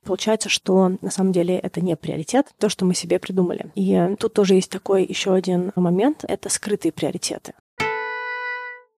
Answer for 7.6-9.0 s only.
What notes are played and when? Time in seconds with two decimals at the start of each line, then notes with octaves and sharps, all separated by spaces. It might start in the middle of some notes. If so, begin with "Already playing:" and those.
7.80 A4 B4